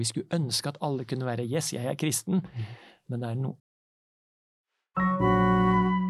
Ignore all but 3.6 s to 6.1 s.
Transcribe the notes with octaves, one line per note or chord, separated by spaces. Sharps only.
F#3 C#6 E6 A#6
A#1 F#4 B5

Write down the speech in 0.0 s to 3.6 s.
skulle ønske at alle kunne være 'yes, jeg er kristen', men det er, no,